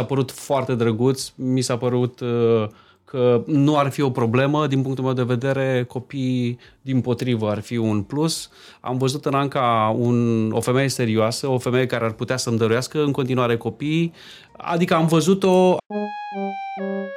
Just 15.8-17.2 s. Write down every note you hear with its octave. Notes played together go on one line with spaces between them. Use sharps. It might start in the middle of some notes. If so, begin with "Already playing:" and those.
G#3 G#5
G3 G5
G3 C#5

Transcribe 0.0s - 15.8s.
părut foarte drăguț, mi s-a părut uh, că nu ar fi o problemă din punctul meu de vedere, copiii din potrivă ar fi un plus. Am văzut în Anca un, o femeie serioasă, o femeie care ar putea să-mi dăruiască în continuare copii, adică am văzut-o,